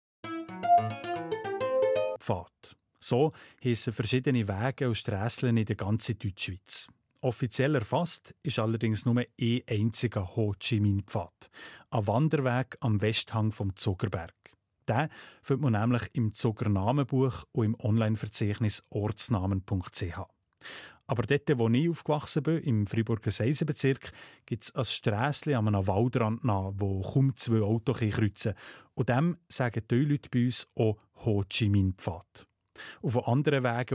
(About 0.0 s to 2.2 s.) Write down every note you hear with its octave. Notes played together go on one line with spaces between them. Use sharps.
E4
F#3
F5
A2
C#4
F4
E3
A4
G4
C4
A4
D#5